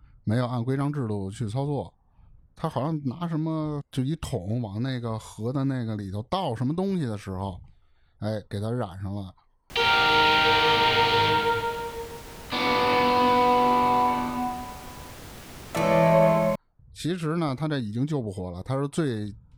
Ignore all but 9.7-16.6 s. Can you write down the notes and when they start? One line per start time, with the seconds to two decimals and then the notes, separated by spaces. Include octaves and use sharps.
9.76 G#2 G4 A#4
12.52 B3 D4
15.75 E3 G#3 A3 A4 C#5 D5 E5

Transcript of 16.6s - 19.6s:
其实呢，他这已经救不活了，他是最